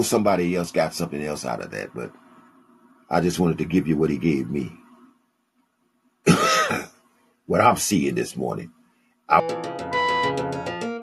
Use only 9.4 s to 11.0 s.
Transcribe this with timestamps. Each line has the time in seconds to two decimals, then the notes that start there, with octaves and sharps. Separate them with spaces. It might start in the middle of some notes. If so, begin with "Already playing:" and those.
Already playing: E3
9.49 F2
9.64 C#3
9.79 F2
9.93 E3 B5
10.08 F2
10.23 C#3
10.37 F2
10.52 C#4
10.66 F3
10.81 A#3